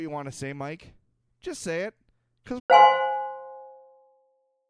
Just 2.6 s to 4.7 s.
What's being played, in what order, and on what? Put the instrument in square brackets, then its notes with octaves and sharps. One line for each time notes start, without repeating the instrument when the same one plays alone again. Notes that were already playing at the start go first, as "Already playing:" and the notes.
[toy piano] C5 F5 G#5 C6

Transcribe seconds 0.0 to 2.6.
you want to say, Mike. Just say it. Because